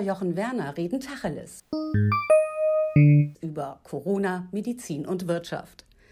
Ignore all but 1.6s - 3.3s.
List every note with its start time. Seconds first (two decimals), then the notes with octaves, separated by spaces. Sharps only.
1.73 D#4
1.94 G#2
2.12 D6
2.30 D#5
2.96 D3